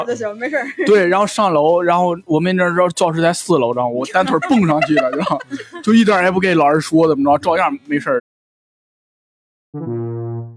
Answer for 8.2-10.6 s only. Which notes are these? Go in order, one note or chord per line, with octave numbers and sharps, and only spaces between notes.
D3
E3
A#2